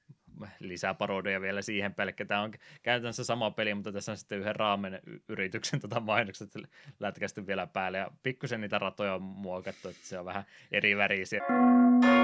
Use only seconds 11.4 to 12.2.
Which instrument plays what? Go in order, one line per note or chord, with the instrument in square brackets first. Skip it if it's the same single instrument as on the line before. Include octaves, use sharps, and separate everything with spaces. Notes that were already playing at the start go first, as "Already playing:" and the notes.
Already playing: [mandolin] C#4 F4 F5
[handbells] B3
[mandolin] F4 A#4 C#5 F#5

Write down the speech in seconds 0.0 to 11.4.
lisää parodia vielä siihen pelkkä. Tämä on käytännössä sama peli, mutta tässä on sitten yhden raamen yrityksen tota mainokset lätkästy vielä päälle ja pikkusen niitä ratoja on muokattu, että se on vähän eri värisiä